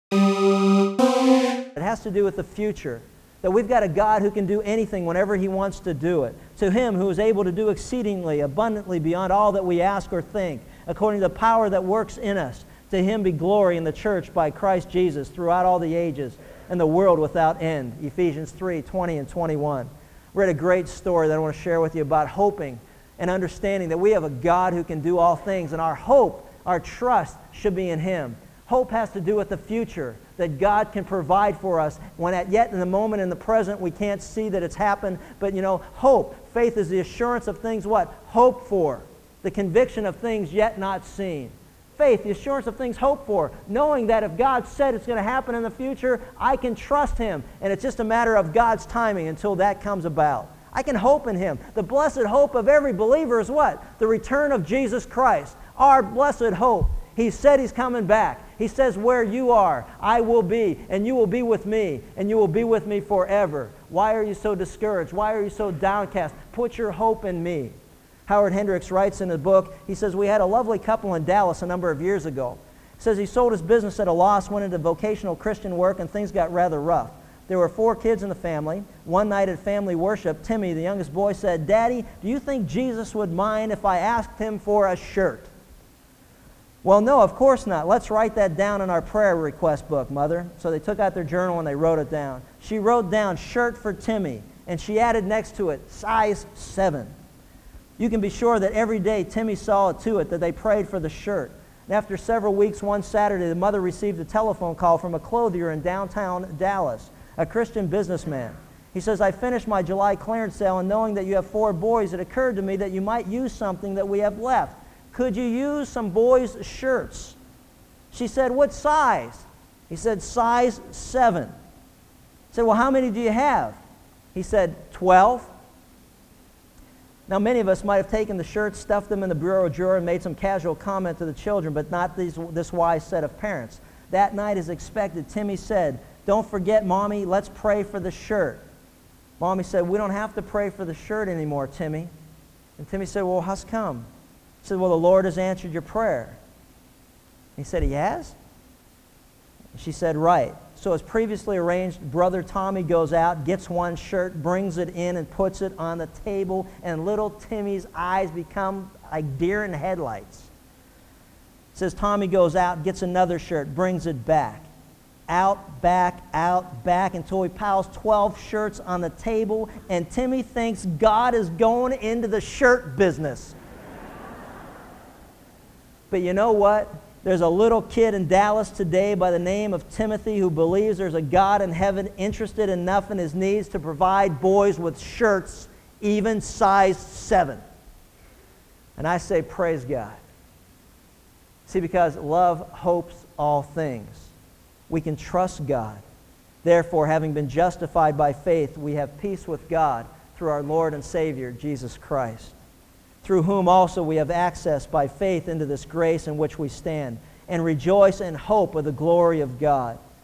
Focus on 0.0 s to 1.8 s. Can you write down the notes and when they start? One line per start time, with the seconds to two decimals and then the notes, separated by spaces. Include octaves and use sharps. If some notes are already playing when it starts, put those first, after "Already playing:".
0.11 G3 D#6
0.99 B3 C4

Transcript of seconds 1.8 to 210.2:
It has to do with the future. That we've got a God who can do anything whenever He wants to do it. To Him who is able to do exceedingly, abundantly, beyond all that we ask or think, according to the power that works in us. To Him be glory in the church by Christ Jesus throughout all the ages and the world without end. Ephesians 3 20 and 21. We Read a great story that I want to share with you about hoping and understanding that we have a God who can do all things, and our hope, our trust should be in Him. Hope has to do with the future that God can provide for us when at yet in the moment in the present we can't see that it's happened. But you know, hope, faith is the assurance of things what? Hope for. The conviction of things yet not seen. Faith, the assurance of things hoped for, knowing that if God said it's going to happen in the future, I can trust Him. And it's just a matter of God's timing until that comes about. I can hope in Him. The blessed hope of every believer is what? The return of Jesus Christ. Our blessed hope. He said He's coming back. He says, Where you are, I will be, and you will be with me, and you will be with me forever. Why are you so discouraged? Why are you so downcast? Put your hope in me. Howard Hendricks writes in his book, he says, We had a lovely couple in Dallas a number of years ago. He says he sold his business at a loss, went into vocational Christian work, and things got rather rough. There were four kids in the family. One night at family worship, Timmy, the youngest boy, said, Daddy, do you think Jesus would mind if I asked him for a shirt? Well, no, of course not. Let's write that down in our prayer request book, Mother. So they took out their journal and they wrote it down. She wrote down shirt for Timmy, and she added next to it size 7. You can be sure that every day Timmy saw it to it that they prayed for the shirt. And after several weeks, one Saturday, the mother received a telephone call from a clothier in downtown Dallas, a Christian businessman. He says, I finished my July clearance sale, and knowing that you have four boys, it occurred to me that you might use something that we have left. Could you use some boys' shirts? She said, What size? He said, Size 7. I said, Well, how many do you have? He said, 12. Now, many of us might have taken the shirts, stuffed them in the bureau drawer, and made some casual comment to the children, but not these, this wise set of parents. That night, as expected, Timmy said, Don't forget, Mommy, let's pray for the shirt. Mommy said, We don't have to pray for the shirt anymore, Timmy. And Timmy said, Well, how's come? Said, Well, the Lord has answered your prayer. He said, He has? She said, Right. So, as previously arranged, Brother Tommy goes out, gets one shirt, brings it in, and puts it on the table, and little Timmy's eyes become like deer in headlights. Says Tommy goes out, gets another shirt, brings it back. Out, back, out, back until he piles 12 shirts on the table, and Timmy thinks God is going into the shirt business. But you know what? There's a little kid in Dallas today by the name of Timothy who believes there's a God in heaven interested enough in his needs to provide boys with shirts, even size 7. And I say, Praise God. See, because love hopes all things. We can trust God. Therefore, having been justified by faith, we have peace with God through our Lord and Savior, Jesus Christ through whom also we have access by faith into this grace in which we stand, and rejoice in hope of the glory of God.